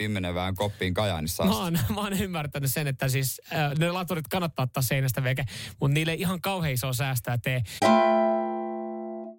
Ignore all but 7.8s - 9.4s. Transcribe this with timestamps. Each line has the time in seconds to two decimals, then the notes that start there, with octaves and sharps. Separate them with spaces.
7.82 A3 F4 B4 E5 G5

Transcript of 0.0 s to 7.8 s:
pimenevään koppiin Kajaanissa Mä oon, mä oon ymmärtänyt sen, että siis äh, ne laturit kannattaa ottaa seinästä veke, mutta niille ei ihan kauhean isoa säästöä tee.